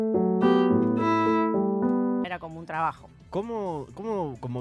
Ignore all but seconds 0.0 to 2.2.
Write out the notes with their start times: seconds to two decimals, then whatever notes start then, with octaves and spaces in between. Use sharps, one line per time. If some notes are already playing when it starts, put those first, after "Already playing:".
Already playing: A3
0.14 F#3
0.42 B3 G4
0.70 A2
0.98 A3 E4
1.26 A3
1.54 G3
1.82 B3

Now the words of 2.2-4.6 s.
era como un trabajo. ¿Cómo, cómo, como